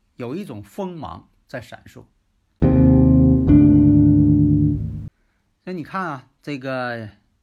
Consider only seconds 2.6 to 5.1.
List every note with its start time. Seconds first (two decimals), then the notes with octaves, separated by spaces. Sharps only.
2.62 D#2 C3
3.47 G#1 D2 D4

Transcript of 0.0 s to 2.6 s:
有一种锋芒在闪烁。